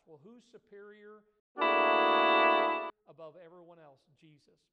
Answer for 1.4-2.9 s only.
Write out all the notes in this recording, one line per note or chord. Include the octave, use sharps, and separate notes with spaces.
A3 A#3 D4 E4 F#4 G#4